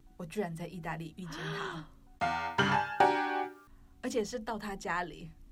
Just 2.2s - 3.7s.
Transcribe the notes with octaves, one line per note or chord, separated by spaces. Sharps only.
E2 F5
C2 G2 C#3 F6 G6 F#7
G#5 A5
D4 F#4 G4 G#5 A#5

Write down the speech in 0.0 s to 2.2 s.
我居然在意大利遇见他，